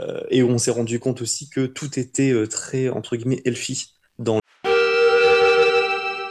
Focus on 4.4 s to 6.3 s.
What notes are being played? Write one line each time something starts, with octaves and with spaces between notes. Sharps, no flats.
G4 A#4 E6